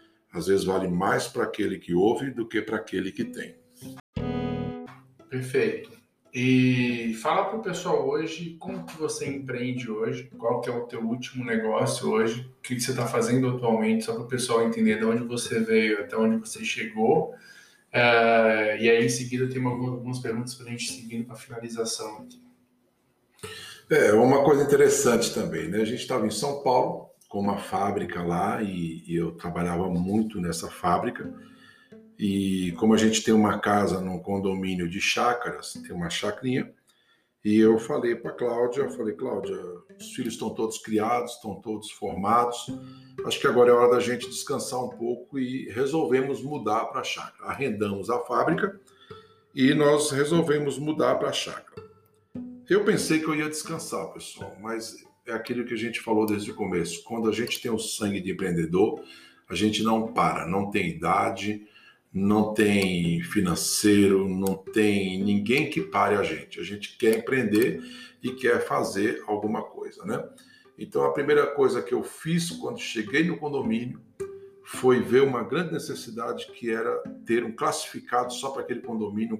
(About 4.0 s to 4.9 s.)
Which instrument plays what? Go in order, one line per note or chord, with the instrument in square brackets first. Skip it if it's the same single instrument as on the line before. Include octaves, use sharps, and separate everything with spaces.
[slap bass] D#1 [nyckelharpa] B3 G#4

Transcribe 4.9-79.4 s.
Perfeito. E fala para o pessoal hoje como que você empreende hoje, qual que é o teu último negócio hoje, o que, que você está fazendo atualmente, só para o pessoal entender de onde você veio até onde você chegou Uh, e aí, em seguida, tem algumas perguntas para a gente seguindo para finalização aqui. É, uma coisa interessante também, né? A gente estava em São Paulo, com uma fábrica lá, e, e, eu trabalhava muito nessa fábrica. E como a gente tem uma casa num condomínio de chácaras, tem uma chacrinha, e eu falei para Cláudia, falei, Cláudia, os filhos estão todos criados, estão todos formados. Acho que agora é hora da gente descansar um pouco e resolvemos mudar para a chácara. Arrendamos a fábrica e nós resolvemos mudar para a chácara. Eu pensei que eu ia descansar, pessoal, mas é aquilo que a gente falou desde o começo. Quando a gente tem o sangue de empreendedor, a gente não para, não tem idade, não tem financeiro, não tem ninguém que pare a gente. A gente quer empreender e quer fazer alguma coisa, né? Então a primeira coisa que eu fiz quando cheguei no condomínio foi ver uma grande necessidade que era ter um classificado só para aquele condomínio, um